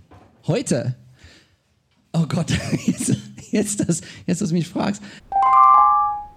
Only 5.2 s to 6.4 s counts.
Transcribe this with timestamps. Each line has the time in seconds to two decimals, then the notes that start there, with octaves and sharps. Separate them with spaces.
5.32 G5
5.43 C6
5.53 D6
5.64 D6
5.74 G#5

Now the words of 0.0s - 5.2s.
Heute? Oh Gott, jetzt, jetzt, das, jetzt dass du mich fragst.